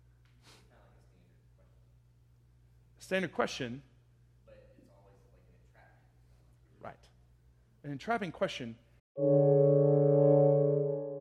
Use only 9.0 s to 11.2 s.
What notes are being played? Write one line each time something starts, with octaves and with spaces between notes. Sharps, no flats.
D3 G#4 C#5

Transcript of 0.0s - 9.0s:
It's kind of like a standard question, Standard question, but it's always like an entrapment. right. An entrapping question.